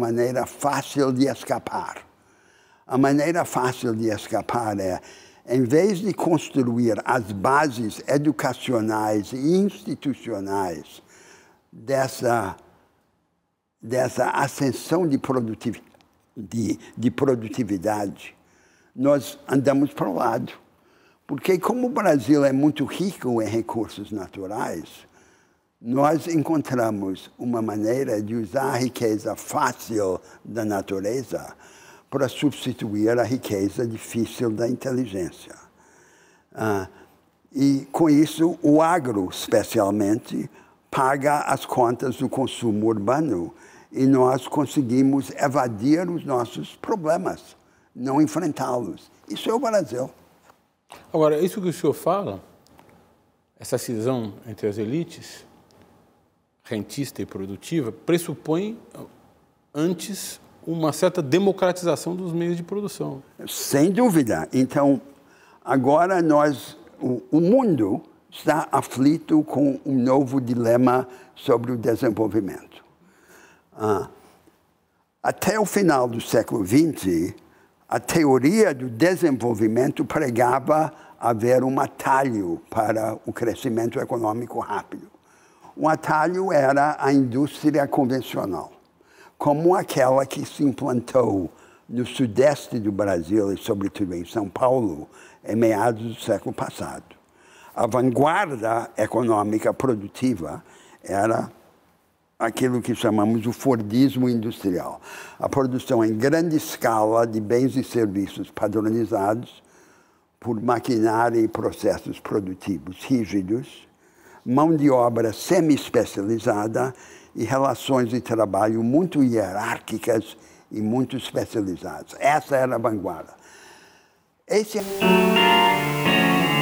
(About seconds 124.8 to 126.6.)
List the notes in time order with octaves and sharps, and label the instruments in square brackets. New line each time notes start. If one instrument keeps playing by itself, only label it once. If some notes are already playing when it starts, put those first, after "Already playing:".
Already playing: [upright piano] G3
[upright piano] F#3 [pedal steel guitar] A3
[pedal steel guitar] D4 F4 A#4
D3
F3 A3 C#4 F#4
[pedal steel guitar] D3 [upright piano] E3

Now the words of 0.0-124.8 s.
maneira fácil de escapar. A maneira fácil de escapar é em vez de construir as bases educacionais e institucionais dessa, dessa ascensão de, produtiv, de, de produtividade, nós andamos para o lado. Porque, como o Brasil é muito rico em recursos naturais, nós encontramos uma maneira de usar a riqueza fácil da natureza para substituir a riqueza difícil da inteligência. Ah, e com isso, o agro, especialmente, paga as contas do consumo urbano e nós conseguimos evadir os nossos problemas, não enfrentá-los. Isso é o Brasil. Agora, isso que o senhor fala, essa cisão entre as elites, rentista e produtiva, pressupõe antes uma certa democratização dos meios de produção. Sem dúvida. Então, agora nós, o, o mundo está aflito com um novo dilema sobre o desenvolvimento. Ah, até o final do século XX, a teoria do desenvolvimento pregava haver um atalho para o crescimento econômico rápido. O atalho era a indústria convencional como aquela que se implantou no sudeste do Brasil e, sobretudo, em São Paulo, em meados do século passado. A vanguarda econômica produtiva era aquilo que chamamos o Fordismo industrial. A produção em grande escala de bens e serviços padronizados por maquinária e processos produtivos rígidos, mão de obra semi-especializada e relações de trabalho muito hierárquicas e muito especializadas. Essa era a vanguarda. Esse